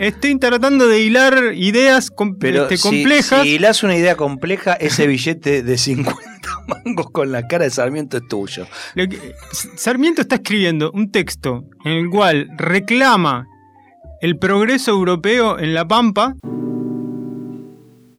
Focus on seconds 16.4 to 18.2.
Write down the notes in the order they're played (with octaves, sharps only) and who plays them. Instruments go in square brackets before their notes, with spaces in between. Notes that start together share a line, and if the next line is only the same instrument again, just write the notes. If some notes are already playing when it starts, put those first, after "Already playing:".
[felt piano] B2 D3 D#3 G3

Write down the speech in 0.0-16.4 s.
estoy tratando de hilar ideas com- Pero este, si- complejas. Si, le das una idea compleja, ese billete de 50 mangos con la cara de Sarmiento es tuyo. Que- Sarmiento está escribiendo un texto en el cual reclama el progreso europeo en la Pampa.